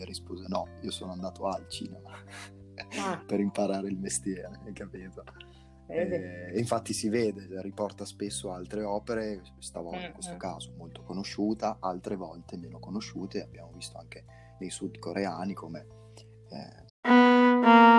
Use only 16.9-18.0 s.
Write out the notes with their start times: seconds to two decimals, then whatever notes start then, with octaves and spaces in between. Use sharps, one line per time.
17.06 B3
17.64 A#3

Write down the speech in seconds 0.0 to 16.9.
rispose, no, io sono andato al cinema ah. per imparare il mestiere, hai capito? E, infatti si vede, riporta spesso altre opere, stavolta in questo caso molto conosciuta, altre volte meno conosciute, abbiamo visto anche nei sudcoreani come eh,